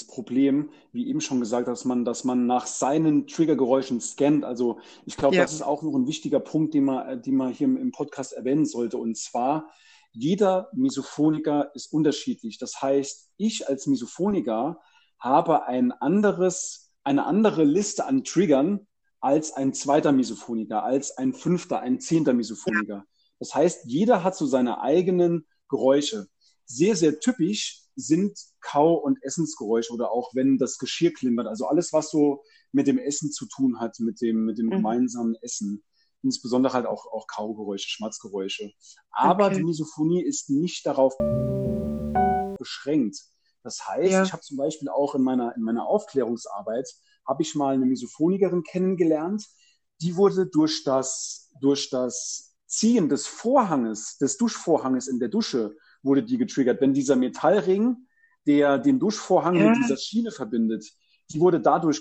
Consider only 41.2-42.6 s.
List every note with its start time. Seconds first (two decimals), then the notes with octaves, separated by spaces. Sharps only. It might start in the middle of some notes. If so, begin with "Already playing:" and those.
Already playing: D2 D5
41.31 C3
41.48 G3
41.64 D2
41.82 D2
41.98 D2
42.15 G3 F#5
42.32 G3